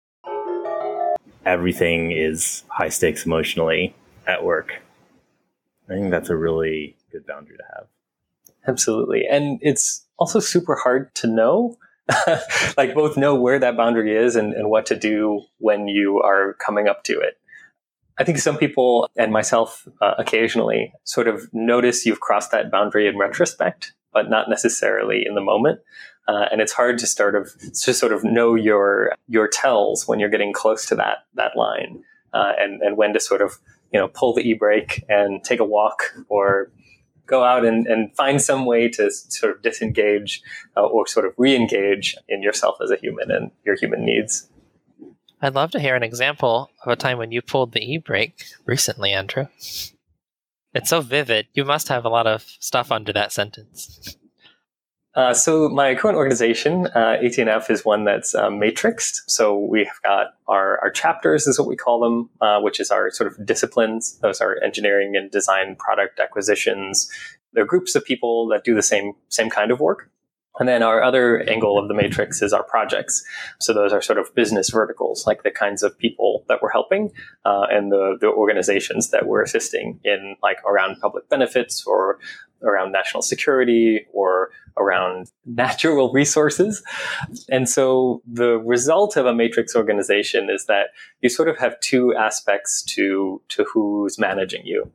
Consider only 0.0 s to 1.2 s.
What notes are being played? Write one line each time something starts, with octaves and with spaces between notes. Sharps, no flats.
G#4 A#4 C#5 G#5 A5 B5
F4 G4 B4 D5
D#5 E5 G#5 D6
G#4 F#5 C6 E6
D#5 F5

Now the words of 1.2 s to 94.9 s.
everything is high stakes emotionally at work. I think that's a really good boundary to have. Absolutely. And it's also super hard to know, like both know where that boundary is and, and what to do when you are coming up to it. I think some people and myself uh, occasionally sort of notice you've crossed that boundary in retrospect, but not necessarily in the moment. Uh, and it's hard to sort of to sort of know your your tells when you're getting close to that that line, uh, and and when to sort of you know pull the e brake and take a walk or go out and, and find some way to sort of disengage uh, or sort of re-engage in yourself as a human and your human needs. I'd love to hear an example of a time when you pulled the e-brake recently, Andrew. It's so vivid. You must have a lot of stuff under that sentence. Uh, so my current organization, uh, 18F, is one that's uh, matrixed. So we've got our, our chapters, is what we call them, uh, which is our sort of disciplines. Those are engineering and design, product acquisitions. They're groups of people that do the same same kind of work. And then our other angle of the matrix is our projects. So those are sort of business verticals, like the kinds of people that we're helping uh, and the, the organizations that we're assisting in, like around public benefits or around national security or around natural resources. And so the result of a matrix organization is that you sort of have two aspects to, to who's managing you.